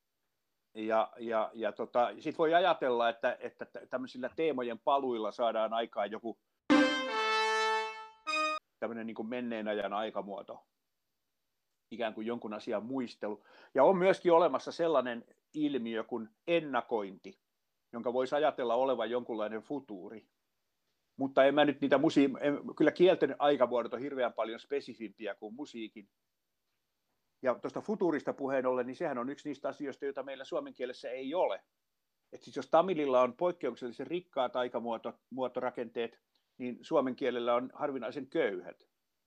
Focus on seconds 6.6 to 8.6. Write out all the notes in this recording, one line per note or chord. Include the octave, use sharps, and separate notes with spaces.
C4 D4 C5
A3 A4
D#4 D#6